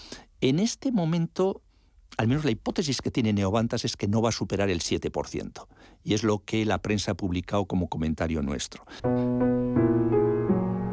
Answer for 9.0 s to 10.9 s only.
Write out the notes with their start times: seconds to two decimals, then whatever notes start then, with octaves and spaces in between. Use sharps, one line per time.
9.04 B2 B3
9.40 B3
9.76 A#2 E4
10.12 G#4
10.49 F#3